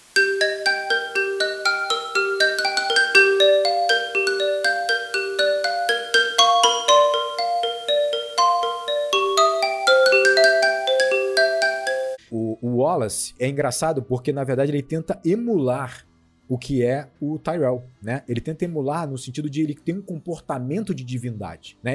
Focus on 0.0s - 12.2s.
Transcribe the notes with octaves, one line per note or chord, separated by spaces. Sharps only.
G4 G6
D#5 G#6
G5 G6
A#4 G6
G4 G6
D#5 F#6
G5 F6
A#4 E6
G4 F6
D#5 G6
F#6
G5
F#6
A#4
G6
G4 G6
D5
F5
A#4 G6
G4
F#6
D5
F5 G6
A#4 G6
G4 F#6
D5 F#6
F5 F#6
A#4 G#6
A#4 G6
F5 C#6
A#4 B5
D5 C6
A#4
F5
A#4
D5
A#4
F5 C6
A#4
D5
G4 C#6
E5 D#6
G5
C5 F6
F#6
G4
G6
E5
G6
G5 G6
C5
G#6
G4
E5 G6
G5 G6
C5 G#6